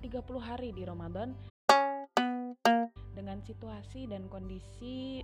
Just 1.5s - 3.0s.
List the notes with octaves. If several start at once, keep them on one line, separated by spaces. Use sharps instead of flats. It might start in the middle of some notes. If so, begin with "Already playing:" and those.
C#4
B3
A#3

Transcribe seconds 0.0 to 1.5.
30 hari di Ramadan